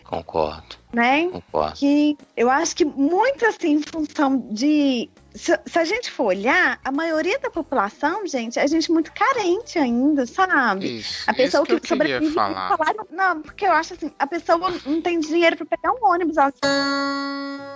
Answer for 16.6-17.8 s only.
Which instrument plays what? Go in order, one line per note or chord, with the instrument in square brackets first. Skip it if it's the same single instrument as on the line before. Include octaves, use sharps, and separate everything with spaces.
[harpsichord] C#4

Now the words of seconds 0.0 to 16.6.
Concordo. Né? Concordo. Que eu acho que muito assim, em função de se, se, a gente for olhar, a maioria da população, gente, é gente muito carente ainda, sabe? Isso, a pessoa que, que sobrevive falar. salário. Não, porque eu acho assim, a pessoa não tem dinheiro para pegar um ônibus às